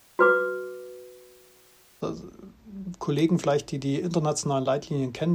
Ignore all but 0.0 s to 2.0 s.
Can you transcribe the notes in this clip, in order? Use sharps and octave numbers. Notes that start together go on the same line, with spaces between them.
F#4 B4 D6